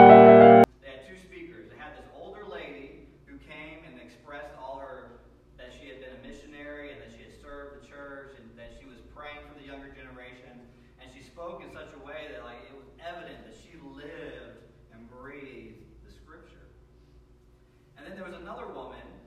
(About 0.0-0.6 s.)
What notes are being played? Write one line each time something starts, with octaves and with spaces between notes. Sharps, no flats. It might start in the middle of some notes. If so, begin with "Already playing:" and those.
Already playing: A#2 G3 A#3 F#5 G5
E5
E5
F5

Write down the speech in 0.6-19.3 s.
they had two speakers. They had this older lady who came and expressed all her that she had been a missionary and that she had served the church and that she was praying for the younger generation. And she spoke in such a way that like it was evident that she lived and breathed the scripture. And then there was another woman,